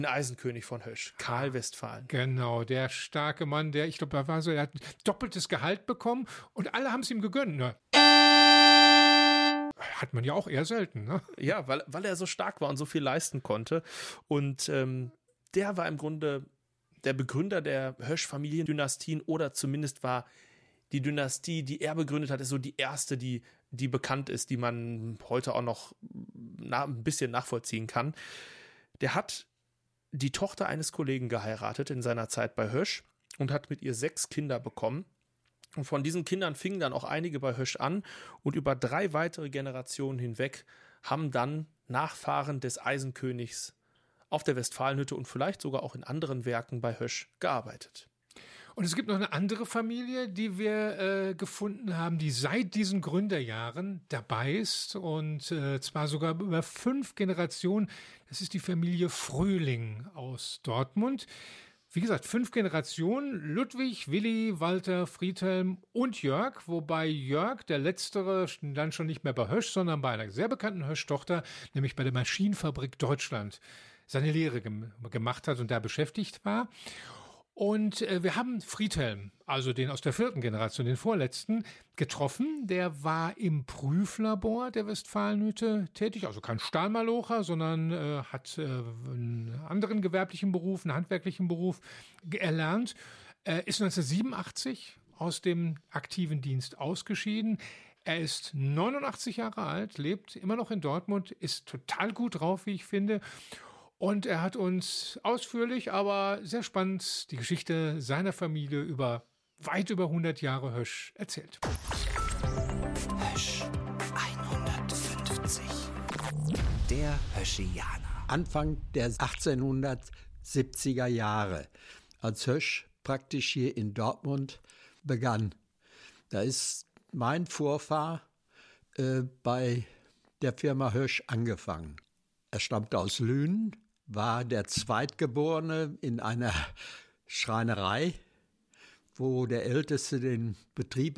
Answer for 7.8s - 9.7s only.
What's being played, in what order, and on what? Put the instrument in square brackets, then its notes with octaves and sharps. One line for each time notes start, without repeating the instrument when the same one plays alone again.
[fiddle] D4 G5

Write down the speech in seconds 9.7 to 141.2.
hat man ja auch eher selten, ne? Ja, weil, weil er so stark war und so viel leisten konnte. Und ähm, der war im Grunde der Begründer der Hösch-Familiendynastien oder zumindest war die Dynastie, die er begründet hat, ist so die erste, die, die bekannt ist, die man heute auch noch na, ein bisschen nachvollziehen kann. Der hat die Tochter eines Kollegen geheiratet in seiner Zeit bei Hösch und hat mit ihr sechs Kinder bekommen. Und von diesen Kindern fingen dann auch einige bei Hösch an und über drei weitere Generationen hinweg haben dann Nachfahren des Eisenkönigs auf der Westfalenhütte und vielleicht sogar auch in anderen Werken bei Hösch gearbeitet. Und es gibt noch eine andere Familie, die wir äh, gefunden haben, die seit diesen Gründerjahren dabei ist und äh, zwar sogar über fünf Generationen. Das ist die Familie Fröhling aus Dortmund. Wie gesagt, fünf Generationen, Ludwig, Willi, Walter, Friedhelm und Jörg, wobei Jörg, der letztere, dann schon nicht mehr bei Hösch, sondern bei einer sehr bekannten Hösch-Tochter, nämlich bei der Maschinenfabrik Deutschland, seine Lehre gem gemacht hat und da beschäftigt war. Und äh, wir haben Friedhelm, also den aus der vierten Generation, den vorletzten, getroffen. Der war im Prüflabor der Westfalenhütte tätig, also kein Stahlmalocher, sondern äh, hat äh, einen anderen gewerblichen Beruf, einen handwerklichen Beruf erlernt. Äh, ist 1987 aus dem aktiven Dienst ausgeschieden. Er ist 89 Jahre alt, lebt immer noch in Dortmund, ist total gut drauf, wie ich finde. Und er hat uns ausführlich, aber sehr spannend die Geschichte seiner Familie über weit über 100 Jahre Hösch erzählt. Hösch 150. Der Höschianer. Anfang der 1870er Jahre, als Hösch praktisch hier in Dortmund begann. Da ist mein Vorfahr äh, bei der Firma Hösch angefangen. Er stammte aus Lünen, war der Zweitgeborene in einer Schreinerei, wo der Älteste den Betrieb